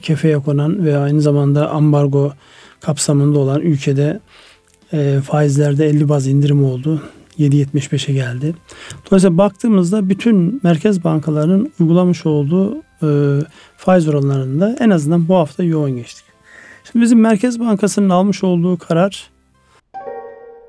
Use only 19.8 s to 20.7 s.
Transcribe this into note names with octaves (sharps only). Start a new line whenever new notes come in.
G5
C#5
A#4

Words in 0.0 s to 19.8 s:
kefeye konan ve aynı zamanda ambargo kapsamında olan ülkede e, faizlerde 50 baz indirim oldu. 7.75'e geldi. Dolayısıyla baktığımızda bütün merkez bankalarının uygulamış olduğu e, faiz oranlarında en azından bu hafta yoğun geçtik. Şimdi bizim Merkez Bankası'nın almış olduğu karar